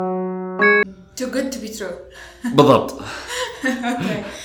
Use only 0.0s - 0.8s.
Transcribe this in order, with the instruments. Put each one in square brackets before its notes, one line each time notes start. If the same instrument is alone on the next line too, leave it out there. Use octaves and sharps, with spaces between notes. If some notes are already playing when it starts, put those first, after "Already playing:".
Already playing: [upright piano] F#3
[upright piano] G#3 [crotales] C#6 G#6 C#7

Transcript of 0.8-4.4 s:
Too good to be true. بالضبط. okay